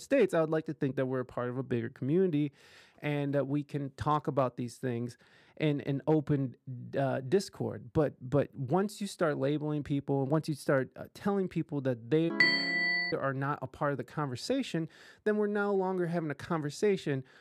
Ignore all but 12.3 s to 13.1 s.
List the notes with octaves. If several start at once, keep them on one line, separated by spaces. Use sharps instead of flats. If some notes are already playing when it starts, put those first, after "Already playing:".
Already playing: G#3 C#4 E4
F3 B6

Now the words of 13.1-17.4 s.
are not a part of the conversation, then we're no longer having a conversation.